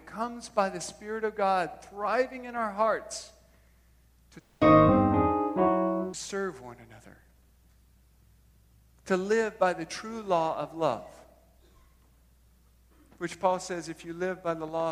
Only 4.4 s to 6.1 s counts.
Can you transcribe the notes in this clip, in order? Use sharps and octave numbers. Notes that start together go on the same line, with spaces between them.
G#1 A#3 D#4 C5 C#6
E2 G2 C4
D4 G#4
F#3 E4 F#4